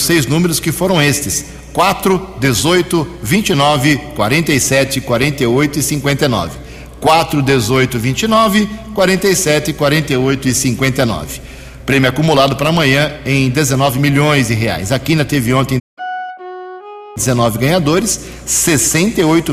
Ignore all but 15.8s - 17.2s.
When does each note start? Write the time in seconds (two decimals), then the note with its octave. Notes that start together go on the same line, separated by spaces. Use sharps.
15.98 F#5
16.40 F#4
16.83 G#4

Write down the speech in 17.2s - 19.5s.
19 ganhadores, 68